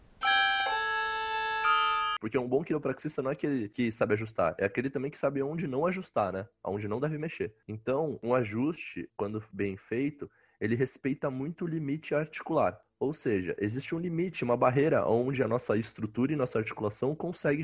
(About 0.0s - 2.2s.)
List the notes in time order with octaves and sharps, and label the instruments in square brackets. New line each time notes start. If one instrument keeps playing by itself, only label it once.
[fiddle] G5 [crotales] E6 G#6
[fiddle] A4
[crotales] D#6 F6 D7